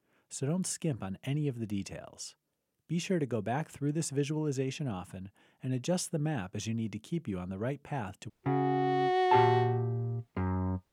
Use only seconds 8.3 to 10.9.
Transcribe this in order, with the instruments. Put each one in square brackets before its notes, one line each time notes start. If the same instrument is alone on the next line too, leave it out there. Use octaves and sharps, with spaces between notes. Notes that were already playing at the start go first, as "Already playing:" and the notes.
[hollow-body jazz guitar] C#3 [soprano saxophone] F#4
[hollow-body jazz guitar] A#2 G4 A5
F#2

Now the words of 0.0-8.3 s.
So don't skimp on any of the details. Be sure to go back through this visualization often and adjust the map as you need to keep you on the right path to